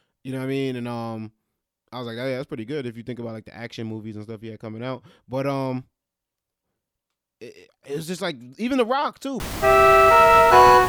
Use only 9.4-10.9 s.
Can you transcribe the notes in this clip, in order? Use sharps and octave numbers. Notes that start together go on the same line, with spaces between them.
G4 E5
A#4
F#4 B4 G#5 F#6